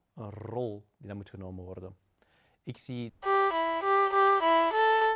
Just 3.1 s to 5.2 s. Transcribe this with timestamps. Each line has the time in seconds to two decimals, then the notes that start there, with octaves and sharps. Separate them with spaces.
3.25 G4
3.53 E4
3.84 G4
4.14 G4
4.43 E4
4.73 A4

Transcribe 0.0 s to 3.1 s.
een rol die dan moet genomen worden. Ik zie